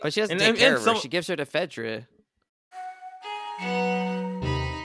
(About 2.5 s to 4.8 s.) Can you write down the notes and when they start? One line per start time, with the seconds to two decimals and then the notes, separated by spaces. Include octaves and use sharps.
2.73 F#5
3.22 G#4 A#5
3.58 F#3 B3 F#5 C#7
4.41 D#2 C3 D#4 B5